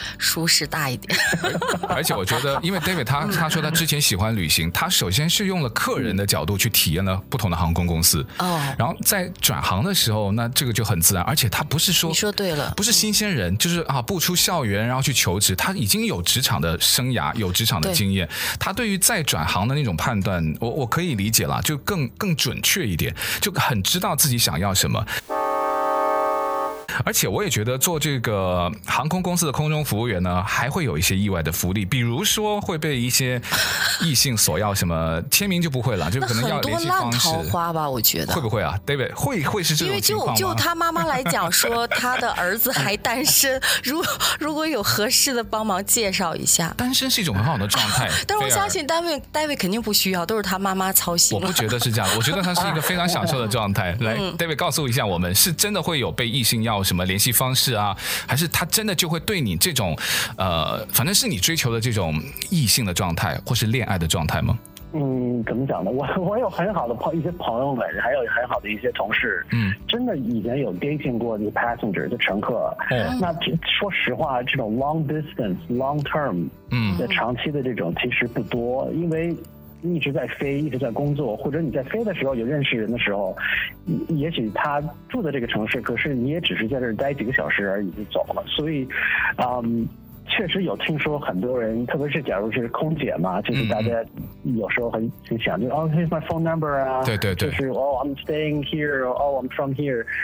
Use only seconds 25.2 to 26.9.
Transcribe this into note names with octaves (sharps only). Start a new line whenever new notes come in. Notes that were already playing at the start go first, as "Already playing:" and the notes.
C#4 D#4 G4 A4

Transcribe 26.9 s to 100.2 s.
而且我也觉得做这个航空公司的空中服务员呢，还会有一些意外的福利，比如说会被一些异性索要什么。签名就不会了，就可能要多烂桃花吧，我觉得会不会啊？David 会会是这种？因为就就他妈妈来讲说， 他的儿子还单身，如如果有合适的，帮忙介绍一下。单身是一种很好的状态， 但是我相信 David David 肯定不需要，都是他妈妈操心。我不觉得是这样，我觉得他是一个非常享受的状态。来，David 告诉一下我们，是真的会有被异性要什么联系方式啊，还是他真的就会对你这种 呃，反正是你追求的这种异性的状态，或是恋爱的状态吗？嗯，怎么讲呢？我 我有很好的朋一些朋友们，还有很好的一些同事，嗯，真的以前有 dating 过这个 passenger 的乘客。嗯，那 说实话，这种 long distance、long term，嗯，的长期的这种其实不多，因为 一直在飞，一直在工作，或者你在飞的时候有认识人的时候，也许他住在这个城市，可是你也只是在这儿待几个小时而已就走了，所以，嗯。确实有听说很多人，特别是假如是空姐嘛，就是大家 有时候很很想就哦，here's my phone number 啊，对对对，就是哦，I'm staying here，哦，I'm from here，